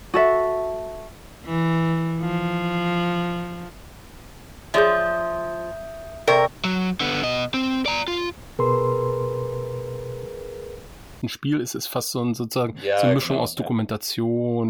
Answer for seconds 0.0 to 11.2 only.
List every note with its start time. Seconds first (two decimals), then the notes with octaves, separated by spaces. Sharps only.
0.14 F#4 A4 E5
1.45 E3
2.21 F3
4.74 F3 G#4 C#5 D5 E5 D#6 G6
6.28 C3 A#4 D5 G5 C#6
6.65 F#3
7.00 D3 B3
7.23 B2 D#5
7.54 C4
7.86 D5 A#5
8.08 F4
8.59 B2 G#4 A#4 B4 C6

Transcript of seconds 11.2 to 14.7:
ein Spiel ist, ist fast so ein sozusagen ja, so eine Mischung genau, aus Dokumentation,